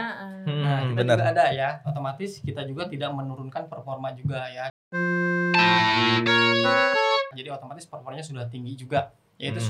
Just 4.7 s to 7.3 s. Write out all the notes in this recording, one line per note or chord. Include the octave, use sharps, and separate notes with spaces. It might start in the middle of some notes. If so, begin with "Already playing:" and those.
F3 C5
E4 A5
A#2
A#4 C#5
C4 B4 C#6
A4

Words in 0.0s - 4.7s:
Ah. Hmm, Nah, kita benar. juga ada ya. Otomatis kita juga tidak menurunkan performa juga ya.